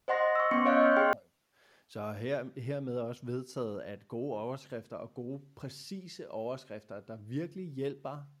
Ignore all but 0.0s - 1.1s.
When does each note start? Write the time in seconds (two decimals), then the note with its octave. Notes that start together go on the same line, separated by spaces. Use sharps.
0.08 C5 D#5 F#5 C6 A#6
0.35 C#6 E6
0.51 B3 C#4 C6 C#7
0.65 C#5 D#5 F5 C#6 F#6 G6
0.81 C6 F6 G6
0.97 G#4 G5 C6 F6